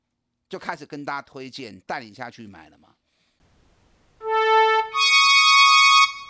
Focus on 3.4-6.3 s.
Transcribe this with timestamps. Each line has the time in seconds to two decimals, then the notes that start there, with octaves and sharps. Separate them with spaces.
4.23 A4
4.94 C#6 D#6